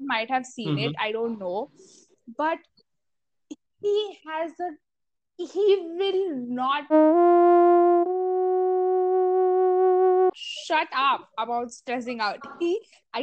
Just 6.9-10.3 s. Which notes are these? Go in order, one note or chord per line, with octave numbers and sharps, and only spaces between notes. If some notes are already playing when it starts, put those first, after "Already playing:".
Already playing: D#4
F4
F#4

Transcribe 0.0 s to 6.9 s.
might have seen mm-hmm. it. I don't know, but he has a he will not